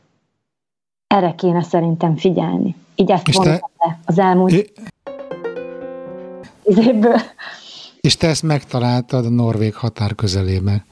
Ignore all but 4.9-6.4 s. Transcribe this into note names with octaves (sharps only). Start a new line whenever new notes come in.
C4 C#5
C#5
F3 C5
A#4
C4 B4
C4
F#3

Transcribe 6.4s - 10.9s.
évből. És te ezt megtaláltad a norvég határ közelében.